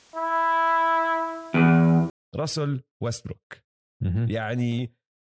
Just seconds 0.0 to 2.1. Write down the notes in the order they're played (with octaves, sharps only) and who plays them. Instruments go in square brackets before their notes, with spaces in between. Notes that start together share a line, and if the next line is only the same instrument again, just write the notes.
[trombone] E4
[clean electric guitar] E2